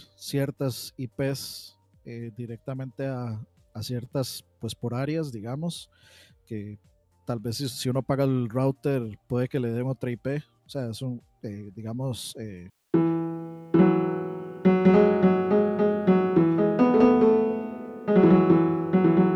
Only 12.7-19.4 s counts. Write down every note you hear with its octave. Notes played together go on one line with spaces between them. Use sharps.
E3
E3
F#3
F#3
F#3
G#3
F#3
G#3
G#3
F#3
E3
G#3
B3
A3
B3
A3
G#3
F#3
E3
F#3
E3
F#3
E3
F#3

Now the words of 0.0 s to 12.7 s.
ciertas IPs eh, directamente a, ciertas, pues por áreas, digamos, que tal vez si, uno paga el router puede que le den otra IP. O sea, es un, eh, digamos,